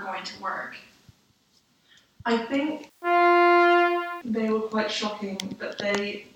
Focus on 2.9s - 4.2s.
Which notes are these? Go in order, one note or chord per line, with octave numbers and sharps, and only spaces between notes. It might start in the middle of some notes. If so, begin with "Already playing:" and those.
F4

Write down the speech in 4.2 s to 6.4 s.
they were quite shocking, but they,